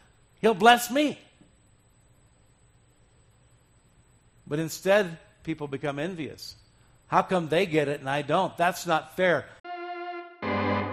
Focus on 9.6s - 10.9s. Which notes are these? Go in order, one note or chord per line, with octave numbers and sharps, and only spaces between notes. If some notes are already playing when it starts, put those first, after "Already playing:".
F4
G2 G#3 B3 D4 C5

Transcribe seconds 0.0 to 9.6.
He'll bless me. But instead, people become envious. How come they get it and I don't? That's not fair.